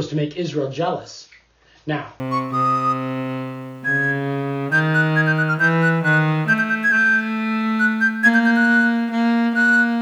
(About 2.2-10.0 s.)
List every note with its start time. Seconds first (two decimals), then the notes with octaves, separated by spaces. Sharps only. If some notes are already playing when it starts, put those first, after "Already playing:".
Already playing: C3
2.31 C#6
2.53 C3 D#6
3.85 C#3 G#6
4.72 D#3 G6
4.94 F#6
5.16 G#6
5.27 G6
5.38 F#6
5.49 F6
5.60 E3 G6
5.82 F#6
6.04 D#3 F#6
6.48 A3 G6
6.58 G6
6.70 G6
6.84 G#6
6.92 A3 G6
7.80 F#6
8.01 G6
8.23 A#3 G#6
8.34 G6
8.46 G6
8.56 F#6
9.11 A#3
9.55 A#3 F#6